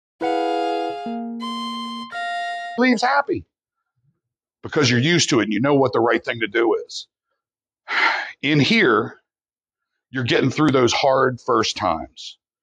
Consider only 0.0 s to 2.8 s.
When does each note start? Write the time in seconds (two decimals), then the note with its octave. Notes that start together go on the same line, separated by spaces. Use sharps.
0.21 E4 G#4 B4 F5 F#5
1.06 A#3
1.41 C6
2.12 F5 F6 A#6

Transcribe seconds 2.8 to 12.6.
leaves happy because you're used to it and you know what the right thing to do is. In here, you're getting through those hard first times.